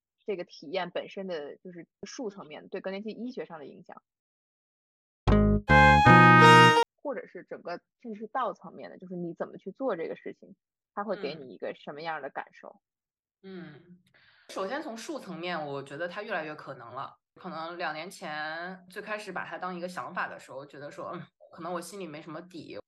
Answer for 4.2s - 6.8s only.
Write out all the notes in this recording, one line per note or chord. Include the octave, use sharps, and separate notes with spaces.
G#1 G#3
D2 C5 G#5
B2 F3 D#4
A#4 A#5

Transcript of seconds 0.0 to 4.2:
这个体验本身的就是术层面对更年期医学上的影响。